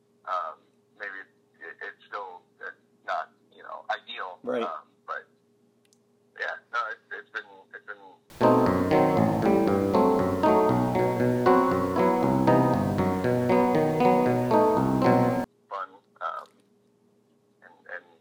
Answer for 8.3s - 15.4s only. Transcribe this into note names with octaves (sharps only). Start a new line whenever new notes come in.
B2 A3 C4 D#4
F#2
D#3 F#3 C4
A1
A2 G3
G2
F#3 A3 C4
F#2
F#3 A3 D#4
B1
B2 F#3
B2
F#3 C4 F#4 B4
F#2
F#3 B3 E4
C2
C3 E3 B3 D#4
G1
F#2 F#3
B2
F#3 B3
D#3
F#3 B3
B2
A3 D#4
C2
B2 F#3 C4